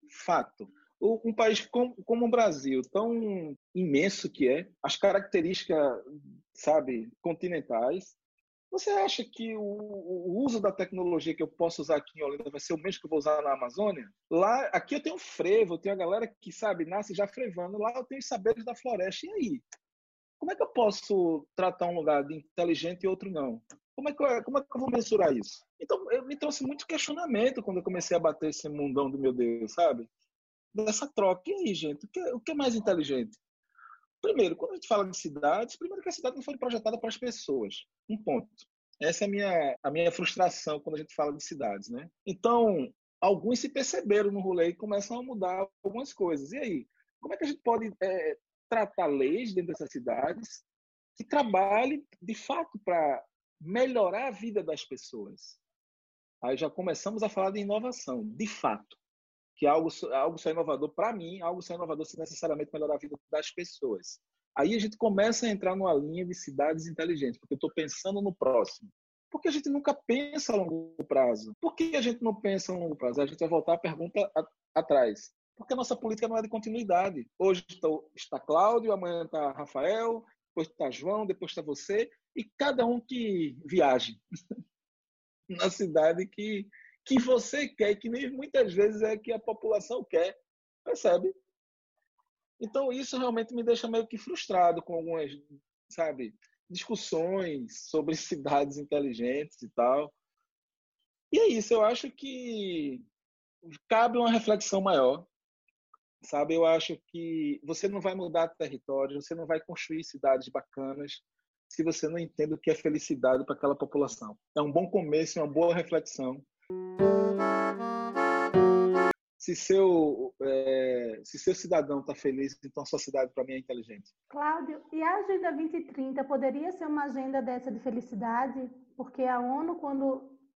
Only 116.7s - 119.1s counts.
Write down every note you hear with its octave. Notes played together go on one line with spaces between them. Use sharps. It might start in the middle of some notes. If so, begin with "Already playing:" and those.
Already playing: F#3
G3 A3
C#4 E4 A4
A#3
C#4 F4 A4
F#3 A#3
C#4 F4 A4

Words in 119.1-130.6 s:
se seu, é, se seu cidadão está feliz, então a sociedade para mim é inteligente. Cláudio, e a Agenda 2030 poderia ser uma agenda dessa de felicidade? Porque a ONU, quando,